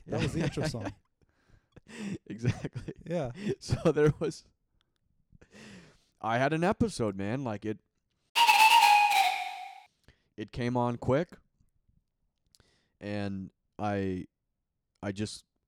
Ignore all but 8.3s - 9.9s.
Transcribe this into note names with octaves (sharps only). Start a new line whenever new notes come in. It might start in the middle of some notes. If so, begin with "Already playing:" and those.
A#5
A5
G#5
A5
A#5
G#5
G#5
G5
F#5